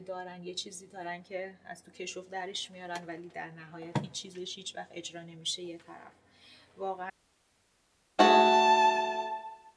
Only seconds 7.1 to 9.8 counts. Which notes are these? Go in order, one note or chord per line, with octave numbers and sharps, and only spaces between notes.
A3 F#4 G#4 A5